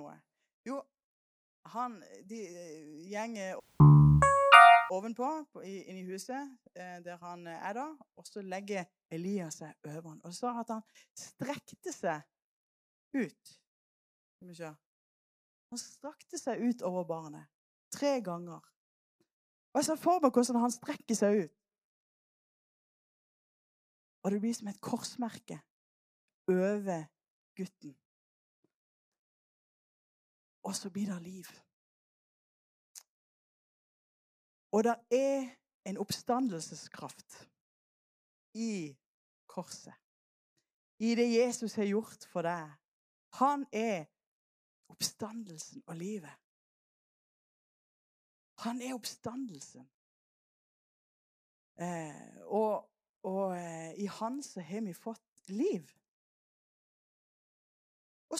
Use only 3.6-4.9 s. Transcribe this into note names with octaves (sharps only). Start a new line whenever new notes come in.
D2
C#5
F5 F#5 A#5 D6 D#6 F6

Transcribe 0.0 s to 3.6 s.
noe? Jo, han de gjenger